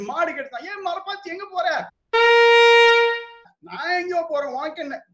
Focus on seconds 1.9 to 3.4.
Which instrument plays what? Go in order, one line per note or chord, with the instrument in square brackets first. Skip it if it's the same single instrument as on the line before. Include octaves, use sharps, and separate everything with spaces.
[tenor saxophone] A#4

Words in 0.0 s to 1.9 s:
மாடு எடுத்தான். ஏன் மரப்பாச்சி எங்க போற?